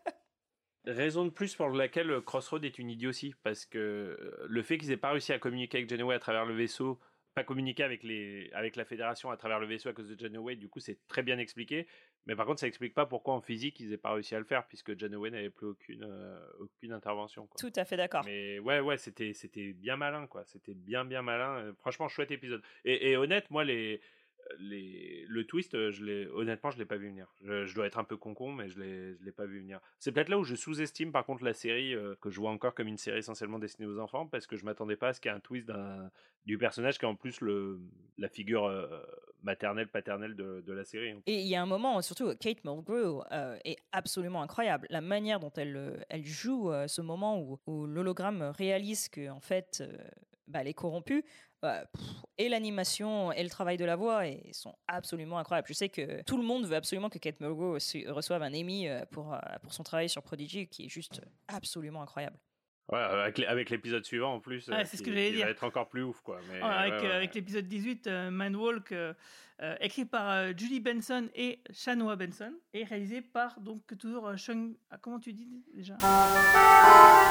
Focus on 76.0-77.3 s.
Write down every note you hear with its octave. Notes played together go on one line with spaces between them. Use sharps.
G3
D5
G4 A4 F#5
G#3 F4 A4 B5
G4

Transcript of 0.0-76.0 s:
Raison de plus pour laquelle Crossroad est une idiotie, parce que euh, le fait qu'ils aient pas réussi à communiquer avec Janeway à travers le vaisseau, pas communiquer avec, les, avec la Fédération à travers le vaisseau à cause de Janeway, du coup c'est très bien expliqué, mais par contre ça explique pas pourquoi en physique ils aient pas réussi à le faire, puisque Janeway n'avait plus aucune, euh, aucune intervention. Quoi. Tout à fait d'accord. Mais ouais, ouais, c'était, c'était bien malin, quoi. C'était bien, bien malin. Franchement, chouette épisode. Et, et honnête, moi, les, le twist, euh, je honnêtement, je l'ai pas vu venir. Je, dois être un peu con-con, mais je l'ai, je l'ai pas vu venir. C'est peut-être là où je sous-estime, par contre, la série, euh, que je vois encore comme une série essentiellement destinée aux enfants, parce que je m'attendais pas à ce qu'il y ait un twist du personnage qui est en plus la figure euh, maternelle, paternelle de, la série. Et il y a un moment, surtout Kate Mulgrew est absolument incroyable. La manière dont elle, joue ce moment où, où l'hologramme réalise que en fait, bah, corrompue. euh, pff, et l'animation et le travail de la voix et, sont absolument incroyables. Je sais que tout le monde veut absolument que Kate Mulgrew reçoive un Emmy euh, pour, euh, pour son travail sur Prodigy, qui est juste absolument incroyable. Ouais, avec, les- l'épisode suivant en plus. Ouais, euh, c'est ce qui- que j'allais qui dire. va être encore plus ouf, quoi. Mais, Ouais, avec, ouais, euh, ouais. avec l'épisode 18, euh, Manwalk, euh, euh, écrit par euh, Julie Benson et Shanoa Benson, et réalisé par donc toujours euh, Shang. ah, comment tu dis déjà?